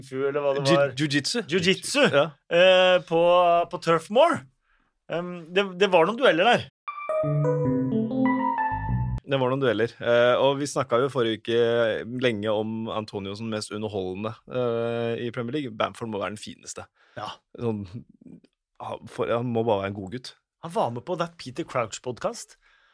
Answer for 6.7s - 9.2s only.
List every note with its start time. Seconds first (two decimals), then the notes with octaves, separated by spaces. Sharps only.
6.88 D6
7.09 D#5
7.24 D3
7.44 B4
7.65 C3
7.92 A3
8.11 C4
8.25 B5
8.39 A#5
8.58 A5
8.72 G#1
8.89 B1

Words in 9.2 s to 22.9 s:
Det var noen dueller. Uh, og vi snakka jo forrige uke lenge om Antonio som mest underholdende uh, i Premier League. Bamford må være den fineste. Ja. Sånn, han- for, han må bare være en god gutt. Han var med på That Peter Crouch-podkast,